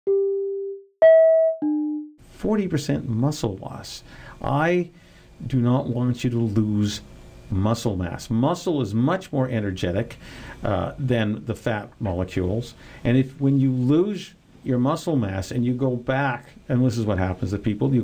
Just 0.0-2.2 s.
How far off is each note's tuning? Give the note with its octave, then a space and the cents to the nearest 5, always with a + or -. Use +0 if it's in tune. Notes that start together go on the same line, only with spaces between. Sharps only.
G4 +10
E5 -35
D4 +45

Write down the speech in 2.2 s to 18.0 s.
40% muscle loss. I do not want you to lose muscle mass. Muscle is much more energetic uh, than the fat molecules. And if when you lose your muscle mass and you go back, and this is what happens to people, you